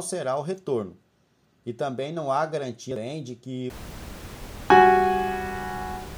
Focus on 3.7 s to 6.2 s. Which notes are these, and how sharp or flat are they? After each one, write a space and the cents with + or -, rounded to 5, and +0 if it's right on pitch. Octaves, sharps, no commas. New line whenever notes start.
G3 +0 F#4 +0 G#5 +0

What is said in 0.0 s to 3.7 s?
será o retorno. E também não há garantia de que